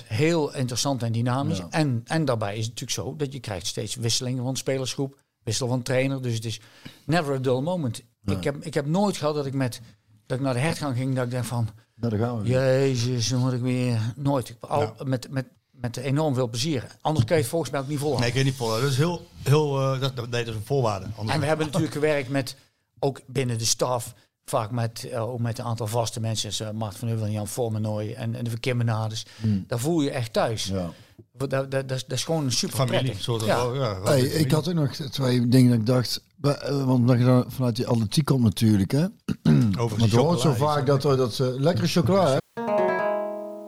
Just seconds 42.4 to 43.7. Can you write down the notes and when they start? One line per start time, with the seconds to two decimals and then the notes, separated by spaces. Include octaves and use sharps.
42.57 A#3
42.67 G#3
42.78 F#3
42.88 E4
42.99 G#3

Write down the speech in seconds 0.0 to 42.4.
eh, heel interessant en dynamisch. Ja. En, en daarbij is het natuurlijk zo dat je krijgt steeds wisselingen van spelersgroep, wissel van trainer. Dus het is never a dull moment. Ik, heb, ik heb nooit gehad dat ik met dat ik naar de hertgang ging, dat ik dacht van, Nou, daar gaan we. jezus, dan moet ik weer nooit. Al, Ja. met, met, met enorm veel plezier. Anders kan je het volgens mij ook niet volhouden. Nee, ik weet niet volhouden. Dat is heel, heel eh, dat, dat, nee, dat is een voorwaarde. Anders- En we hebben natuurlijk gewerkt met, ook binnen de staf, vaak met, eh, ook met een aantal vaste mensen, zoals uh, Mart van Heuvel en Jan Vormenoy en, en de Verkimmenades. Daar voel je echt thuis. Ja. Dat, dat, dat, dat is- gewoon super familie. prettig. Soort Ja. ja. Ja, Hey, ik had ook nog twee dingen dat ik dacht, want omdat je dan vanuit die atletiek komt natuurlijk, hè. Over Want je hoort zo vaak dat, dat ze lekkere chocola, hè.